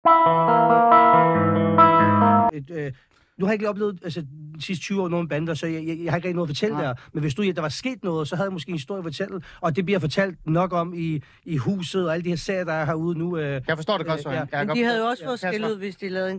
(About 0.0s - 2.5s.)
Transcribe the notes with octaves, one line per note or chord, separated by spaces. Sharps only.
E4
E3
A#3
A#3
E4
E3
G#2
E3
E4
G#2
A#3